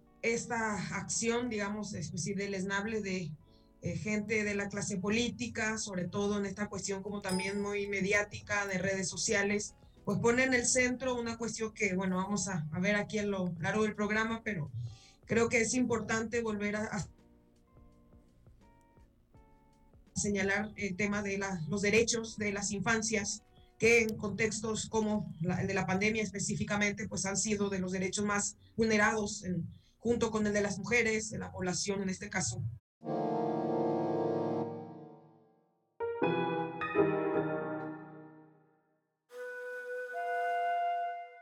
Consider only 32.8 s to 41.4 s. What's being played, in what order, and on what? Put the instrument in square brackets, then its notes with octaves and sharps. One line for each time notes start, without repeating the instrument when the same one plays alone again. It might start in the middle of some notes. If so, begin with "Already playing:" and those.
[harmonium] A2 D3 D#3 F3 A#3
[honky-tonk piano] A#4
C3 E3 F3 B4 G#5 D#7
D#6 A6 A#6 D#7
D#3 G3 E4 G#4
B1 D#3 A6
[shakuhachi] B4
[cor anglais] F5